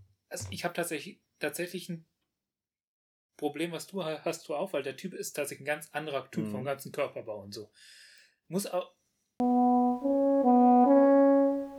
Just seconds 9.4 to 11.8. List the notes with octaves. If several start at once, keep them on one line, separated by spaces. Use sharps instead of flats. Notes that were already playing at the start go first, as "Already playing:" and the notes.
Already playing: B3
C#4
B3
C#4